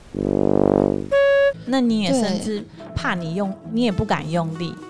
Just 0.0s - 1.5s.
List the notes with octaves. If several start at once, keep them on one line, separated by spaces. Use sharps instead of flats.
G1
C#5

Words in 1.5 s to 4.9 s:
那你也甚至怕你用，你也不敢用力。